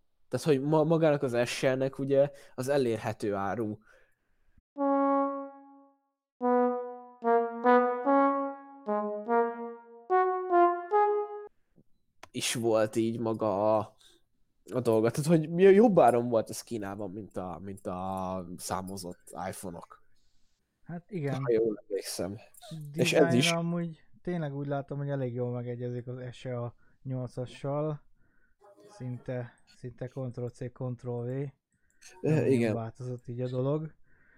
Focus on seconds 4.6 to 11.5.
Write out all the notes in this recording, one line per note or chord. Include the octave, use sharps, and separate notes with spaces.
C#4
B3
A#3
B3
C#4
G#3
A#3
F#4
F4
G#4